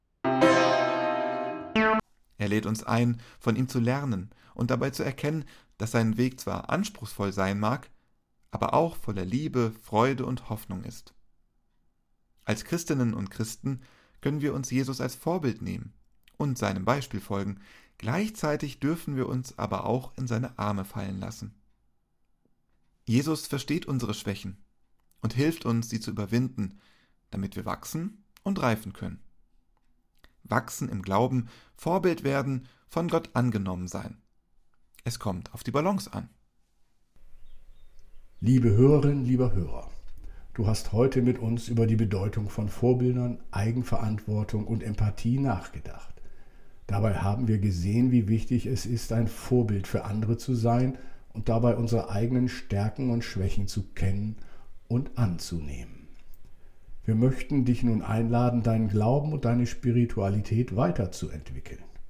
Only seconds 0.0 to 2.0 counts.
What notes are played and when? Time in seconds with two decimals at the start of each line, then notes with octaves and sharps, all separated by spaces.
0.24 C3
0.41 B2 F3 D#4 E4 C5
1.75 A3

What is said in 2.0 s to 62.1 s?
Er lädt uns ein, von ihm zu lernen und dabei zu erkennen, dass sein Weg zwar anspruchsvoll sein mag, aber auch voller Liebe, Freude und Hoffnung ist. Als Christinnen und Christen können wir uns Jesus als Vorbild nehmen und seinem Beispiel folgen, gleichzeitig dürfen wir uns aber auch in seine Arme fallen lassen. Jesus versteht unsere Schwächen und hilft uns, sie zu überwinden, damit wir wachsen und reifen können. Wachsen im Glauben, Vorbild werden, von Gott angenommen sein. Es kommt auf die Balance an. Liebe Hörerin, lieber Hörer, du hast heute mit uns über die Bedeutung von Vorbildern, Eigenverantwortung und Empathie nachgedacht. Dabei haben wir gesehen, wie wichtig es ist, ein Vorbild für andere zu sein und dabei unsere eigenen Stärken und Schwächen zu kennen und anzunehmen. Wir möchten dich nun einladen, deinen Glauben und deine Spiritualität weiterzuentwickeln.